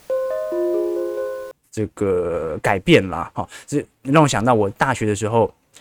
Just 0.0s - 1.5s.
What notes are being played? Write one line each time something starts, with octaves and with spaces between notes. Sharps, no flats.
C5
D#5
F4
G#4
C5
C5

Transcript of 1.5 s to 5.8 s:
这个改变啦。哈，这让我想到我大学的时候。